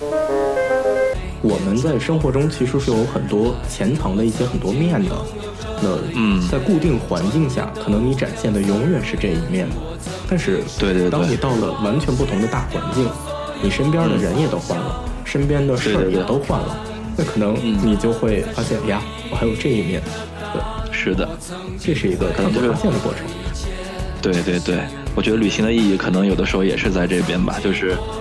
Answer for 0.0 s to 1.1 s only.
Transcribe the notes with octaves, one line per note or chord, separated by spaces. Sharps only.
D3
D#4
C#3
C5
C4
G#3
C5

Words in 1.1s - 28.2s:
我们在生活中其实是有很多潜藏的一些很多面的。那嗯。在固定环境下，可能你展现的永远是这一面，但是对对对。当你到了完全不同的大环境，你身边的人也都换了，身边的事儿也都换了，那可能嗯。你就会发现呀，我还有这一面。对，是的，这是一个可能就是发现的过程。对对对，我觉得旅行的意义可能有的时候也是在这边吧，就是